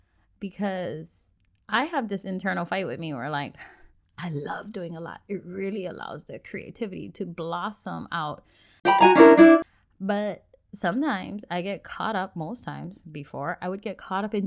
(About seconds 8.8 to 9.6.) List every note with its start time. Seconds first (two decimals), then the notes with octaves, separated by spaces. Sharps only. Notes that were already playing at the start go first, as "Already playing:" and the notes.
8.85 G4 G5 B5
9.01 F#4 G#5 A#5
9.15 C#4 D4 E4 A#4
9.37 D4 E4 D5